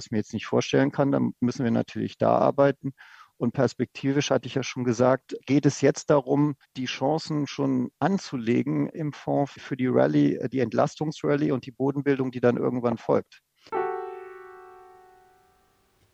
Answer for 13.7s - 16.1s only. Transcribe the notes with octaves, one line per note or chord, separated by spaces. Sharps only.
F#4 G4 A4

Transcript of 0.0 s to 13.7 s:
was ich mir jetzt nicht vorstellen kann, dann müssen wir natürlich da arbeiten. Und perspektivisch hatte ich ja schon gesagt, geht es jetzt darum, die Chancen schon anzulegen im Fonds für die Rallye, die Entlastungsrallye und die Bodenbildung, die dann irgendwann folgt.